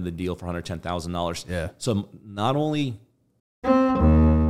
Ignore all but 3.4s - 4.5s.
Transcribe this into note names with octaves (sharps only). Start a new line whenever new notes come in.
C4
D#2